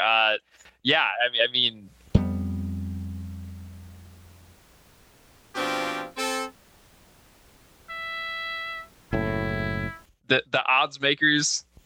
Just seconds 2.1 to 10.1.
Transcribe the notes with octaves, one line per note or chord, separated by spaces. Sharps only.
F2 G3 B3
B2 F3 C4 D4 F4 G4
C4 A4
E5
F#1 A2 E4